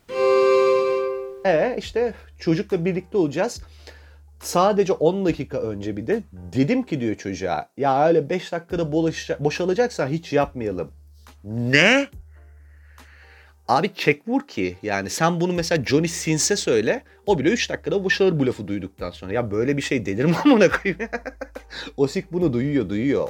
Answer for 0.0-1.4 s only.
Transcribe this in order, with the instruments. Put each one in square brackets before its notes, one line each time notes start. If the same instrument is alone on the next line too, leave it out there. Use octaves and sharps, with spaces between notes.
[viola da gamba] G4 C5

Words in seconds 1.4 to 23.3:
Ee işte çocukla birlikte olacağız. Sadece 10 dakika önce bir de dedim ki diyor çocuğa ya öyle 5 dakikada boşalacaksan hiç yapmayalım. Ne? Abi çek vur ki yani sen bunu mesela Johnny Sins'e söyle o bile 3 dakikada boşalır bu lafı duyduktan sonra. Ya böyle bir şey denir mi amına koyayım? Osik bunu duyuyor duyuyor.